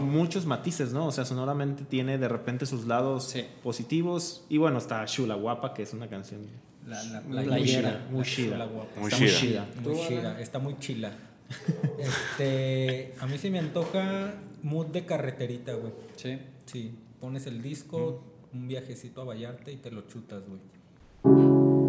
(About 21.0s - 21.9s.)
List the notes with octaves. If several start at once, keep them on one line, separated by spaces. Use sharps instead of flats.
C#3 E3 G#3 C#4 F#4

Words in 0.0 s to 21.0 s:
muchos matices, ¿no? O sea, sonoramente tiene de repente sus lados Sí. positivos. Y bueno, está Shula Guapa, que es una canción La, la Muy playera, chida, muy la chida. Muy está muy chida. está muy chila. Este, a mí se me antoja mood de carreterita, güey. Sí. Sí, pones el disco, un viajecito a Vallarta y te lo chutas, güey.